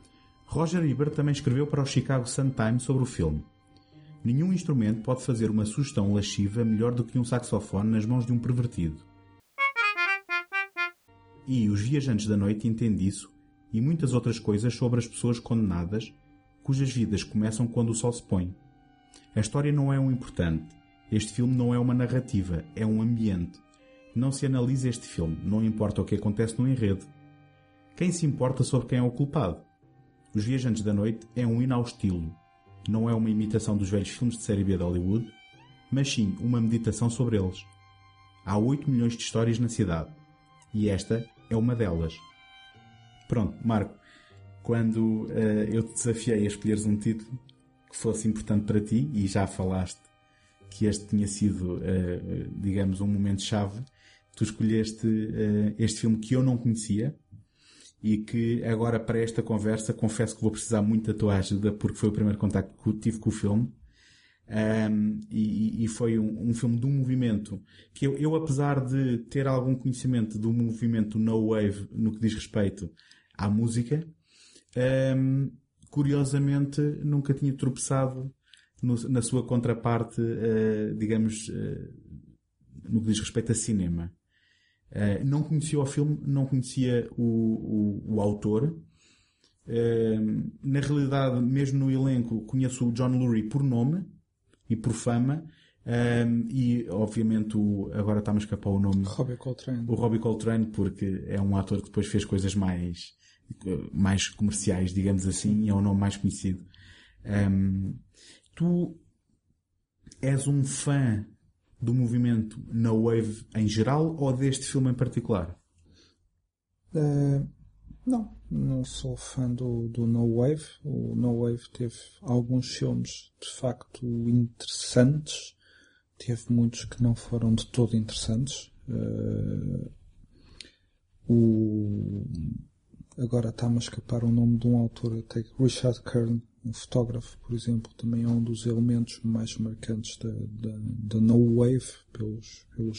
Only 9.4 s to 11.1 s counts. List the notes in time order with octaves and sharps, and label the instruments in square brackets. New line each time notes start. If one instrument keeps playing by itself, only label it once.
[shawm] C#5
A#4
G#4
F4
G4
F4
G4
F4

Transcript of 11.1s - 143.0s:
E Os Viajantes da Noite entende isso e muitas outras coisas sobre as pessoas condenadas, cujas vidas começam quando o sol se põe. A história não é um importante. Este filme não é uma narrativa, é um ambiente. Não se analisa este filme, não importa o que acontece no enredo. Quem se importa sobre quem é o culpado? Os Viajantes da Noite é um hino ao estilo. Não é uma imitação dos velhos filmes de série B de Hollywood, mas sim uma meditação sobre eles. Há 8 milhões de histórias na cidade. E esta é uma delas. Pronto, Marco, quando uh, eu te desafiei a escolheres um título, que fosse importante para ti, e já falaste que este tinha sido, uh, digamos, um momento-chave, tu escolheste uh, este filme que eu não conhecia e que agora para esta conversa confesso que vou precisar muito da tua ajuda porque foi o primeiro contacto que tive com o filme. Um, e, e, foi um, um, filme de um movimento que eu, eu, apesar de ter algum conhecimento do movimento No Wave no que diz respeito à música, um, curiosamente nunca tinha tropeçado no, na sua contraparte, uh, digamos, uh, no que diz respeito a cinema. Uh, não conhecia o filme, não conhecia o, o, o autor. na realidade, mesmo no elenco, conheço o John Lurie por nome e por fama, Um, e, obviamente, o, agora está-me a escapar o nome. Robbie Coltrane. O Robbie Coltrane, porque é um ator que depois fez coisas mais, mais comerciais, digamos assim, e é o nome mais conhecido. Um, tu és um fã do movimento No Wave em geral ou deste filme em particular? Uh, não, não sou fã do, do No Wave. O No Wave teve alguns filmes de facto interessantes teve muitos que não foram de todo interessantes. Uh, o, agora está-me a escapar o nome de um autor, até Richard Kern, um fotógrafo, por exemplo, também é um dos elementos mais marcantes da, da, da No Wave, pelos, pelos